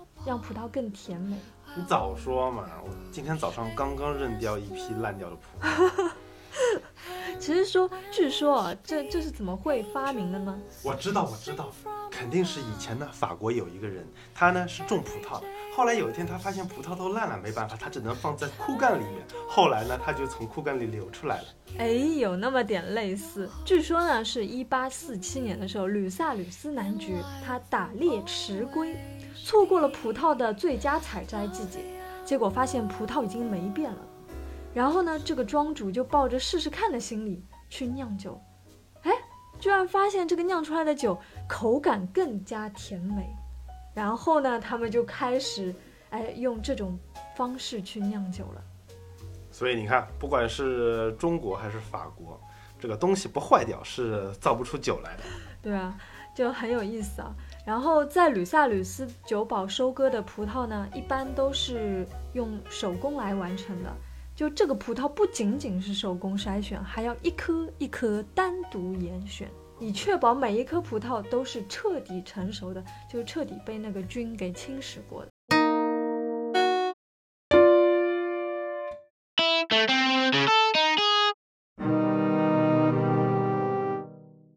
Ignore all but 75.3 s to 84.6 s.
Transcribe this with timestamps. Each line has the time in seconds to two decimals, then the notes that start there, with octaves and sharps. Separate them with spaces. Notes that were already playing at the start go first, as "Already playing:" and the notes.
75.51 A#3 D#4
76.54 F#4
77.51 F4 D5
79.39 E4
79.71 A3
79.89 C4
80.34 C#3
80.48 A4
80.75 D#4
80.98 G#4
81.80 B2 D#3 G3 D#4
82.91 G#2 C4 G4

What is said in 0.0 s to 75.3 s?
让葡萄更甜美。你早说嘛！我今天早上刚刚扔掉一批烂掉的葡萄。其实说，据说啊，这这是怎么会发明的呢？我知道，我知道，肯定是以前呢，法国有一个人，他呢是种葡萄的。后来有一天，他发现葡萄都烂了，没办法，他只能放在枯干里面。后来呢，他就从枯干里流出来了。哎，有那么点类似。据说呢，是一八四七年的时候，吕萨吕斯男爵他打猎迟归，错过了葡萄的最佳采摘季节，结果发现葡萄已经霉变了。然后呢，这个庄主就抱着试试看的心理去酿酒，哎，居然发现这个酿出来的酒口感更加甜美。然后呢，他们就开始哎用这种方式去酿酒了。所以你看，不管是中国还是法国，这个东西不坏掉是造不出酒来的。对啊，就很有意思啊。然后在吕萨吕斯酒保收割的葡萄呢，一般都是用手工来完成的。就这个葡萄不仅仅是手工筛选，还要一颗一颗单独严选，以确保每一颗葡萄都是彻底成熟的，就彻底被那个菌给侵蚀过的。